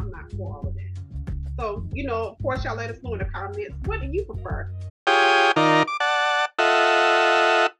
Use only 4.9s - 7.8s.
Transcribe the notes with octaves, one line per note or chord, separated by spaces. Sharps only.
F4 G4 G#4 C#5 G5 D#6
D#3 D#4 F4 A#4 D5
D6
D5 F#5 A5
F4 A4 D#5 E5 F#5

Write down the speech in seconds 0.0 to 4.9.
I'm not for all of that. So, you know, of course, y'all let us know in the comments what do you prefer,